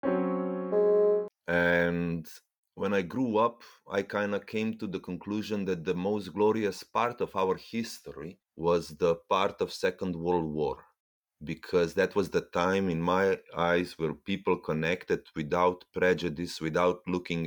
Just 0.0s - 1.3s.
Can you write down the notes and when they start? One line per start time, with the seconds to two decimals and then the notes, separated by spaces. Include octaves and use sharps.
0.03 F#3 C4 C#4
0.72 G#3